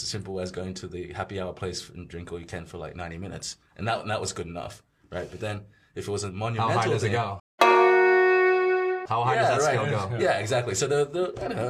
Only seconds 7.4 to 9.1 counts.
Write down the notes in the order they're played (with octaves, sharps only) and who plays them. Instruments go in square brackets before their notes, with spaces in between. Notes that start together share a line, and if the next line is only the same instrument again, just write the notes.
[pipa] A#3 [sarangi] F#4